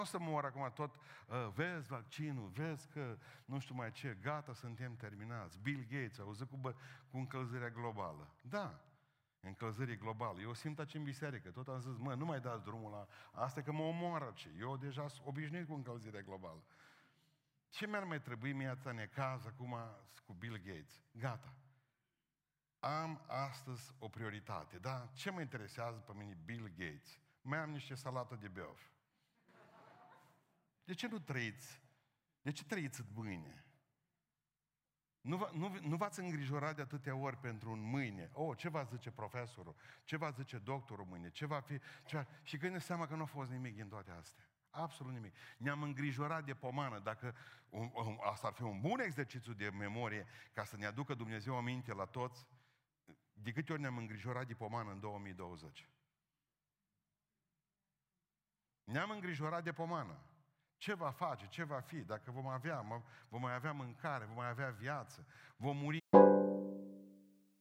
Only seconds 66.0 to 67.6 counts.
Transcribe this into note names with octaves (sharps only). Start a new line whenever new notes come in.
G3 D4 F#4 B4 C5 G#5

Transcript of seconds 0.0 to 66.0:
să mor acum tot, uh, vezi vaccinul, vezi că nu știu mai ce, gata, suntem terminați. Bill Gates, auzit cu, bă, cu încălzirea globală. Da, încălzirii globale. Eu simt aici în biserică, tot am zis, mă, nu mai dați drumul la asta că mă omoară ce. Eu deja sunt obișnuit cu încălzirea globală. Ce mi-ar mai trebui mie atâta necaz acum cu Bill Gates? Gata. Am astăzi o prioritate, da? Ce mă interesează pe mine Bill Gates? Mai am niște salată de beof. De ce nu trăiți? De ce trăiți mâine? Nu, v- nu, nu v-ați îngrijorat de atâtea ori pentru un mâine. Oh, ce va zice profesorul? Ce va zice doctorul mâine? Ce va fi... Ce va... Și când ne seama că nu a fost nimic din toate astea. Absolut nimic. Ne-am îngrijorat de pomană. Dacă un, un, asta ar fi un bun exercițiu de memorie ca să ne aducă Dumnezeu aminte la toți, de câte ori ne-am îngrijorat de pomană în 2020? Ne-am îngrijorat de pomană. Ce va face, ce va fi, dacă vom avea, vom mai avea mâncare, vom mai avea viață, vom muri